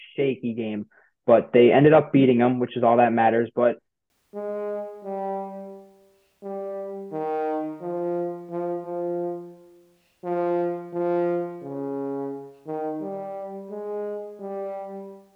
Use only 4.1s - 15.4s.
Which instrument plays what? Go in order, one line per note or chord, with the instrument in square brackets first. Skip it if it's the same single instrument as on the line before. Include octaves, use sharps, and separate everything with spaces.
[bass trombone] G#3
G3
G3
D#3
F3
F3
F3
F3
F3
C#3
D#3
G3
G#3
G3